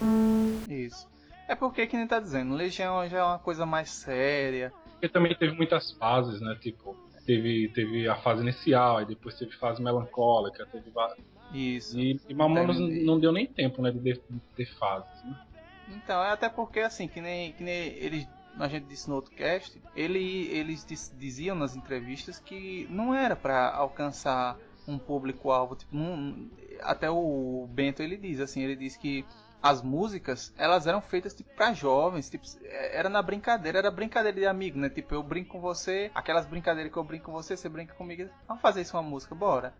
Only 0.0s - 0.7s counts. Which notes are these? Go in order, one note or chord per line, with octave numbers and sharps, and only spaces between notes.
A3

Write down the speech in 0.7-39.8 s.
Isso. É porque, que nem tá dizendo, Legião já é uma coisa mais séria. Porque também teve muitas fases, né? Tipo, teve, teve a fase inicial, aí depois teve fase melancólica, teve Isso. e, e Mamonas não deu nem tempo, né, de, de ter fases, né? Então, é até porque assim, que nem, que nem eles. A gente disse no outro cast, ele, eles diziam nas entrevistas que não era pra alcançar um público-alvo. Tipo, não- até o Bento ele diz assim, ele diz que as músicas elas eram feitas tipo para jovens, tipo, era na brincadeira, era brincadeira de amigo, né? Tipo, eu brinco com você, aquelas brincadeiras que eu brinco com você, você brinca comigo, vamos fazer isso uma música, bora.